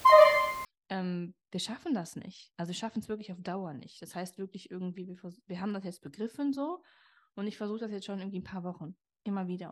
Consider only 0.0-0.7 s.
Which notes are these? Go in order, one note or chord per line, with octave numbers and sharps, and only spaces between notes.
C6
D#5
D5
C6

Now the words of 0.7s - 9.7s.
ähm, wir schaffen das nicht. Also wir schaffen es wirklich auf Dauer nicht. Das heißt wirklich irgendwie, wir, wir haben das jetzt begriffen so und ich versuche das jetzt schon irgendwie ein paar Wochen. Immer wieder.